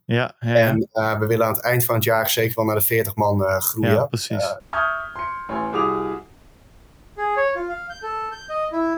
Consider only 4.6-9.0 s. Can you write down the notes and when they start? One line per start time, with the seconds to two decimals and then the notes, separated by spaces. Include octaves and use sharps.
4.73 E5 C#6 D#6 F6 G6 G#6
5.16 C6 C#7
5.49 A1 C#5 G#5 C6
5.73 C2 F#4 G#4 D6 D#6 F7
7.17 G#4
7.37 C#5
7.56 F4
7.69 F5
7.90 G6
8.03 A4
8.32 G6
8.49 D#5
8.72 E4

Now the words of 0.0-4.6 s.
Ja, ja, ja. En we willen aan het eind van het jaar zeker wel naar de 40 man groeien. Ja, precies.